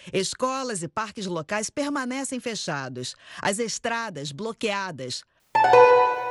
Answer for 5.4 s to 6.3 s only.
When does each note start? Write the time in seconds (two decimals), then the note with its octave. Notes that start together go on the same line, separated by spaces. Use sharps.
5.55 A5
5.64 F#5
5.73 B4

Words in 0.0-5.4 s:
Escolas e parques locais permanecem fechados, as estradas bloqueadas.